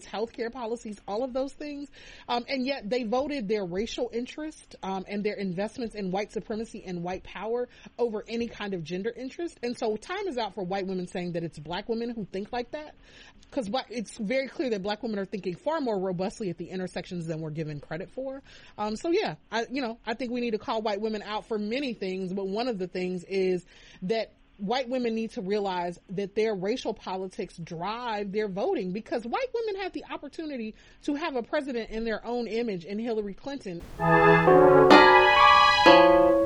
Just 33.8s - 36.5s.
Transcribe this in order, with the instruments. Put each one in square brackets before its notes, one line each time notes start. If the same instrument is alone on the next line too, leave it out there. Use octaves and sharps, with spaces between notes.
[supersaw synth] E3 G#4 A5
[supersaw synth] D3 C#4 [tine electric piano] F#4 C5
[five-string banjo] D4 G#4 A#4 [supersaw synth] G#5 B5
[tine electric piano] C#6 D6
[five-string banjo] F3 [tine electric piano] E4 C#5